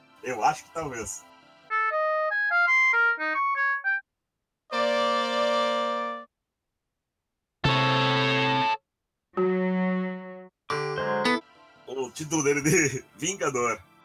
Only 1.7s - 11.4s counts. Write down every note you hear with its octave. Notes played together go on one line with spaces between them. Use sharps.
A4
D#5
G#5
F5
C6
A#4
D#4
C#6
C#5
G5
A#3 C5 D5
C3 A4 C#5
F#3 F#4
D3 G4 D6
F#3 G#3 C5
B3 E4 A4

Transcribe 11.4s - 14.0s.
O título dele de Vingador.